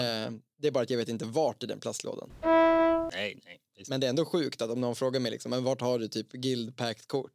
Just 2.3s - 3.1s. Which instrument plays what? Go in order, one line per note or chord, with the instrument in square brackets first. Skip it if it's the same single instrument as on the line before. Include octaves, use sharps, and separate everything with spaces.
[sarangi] E4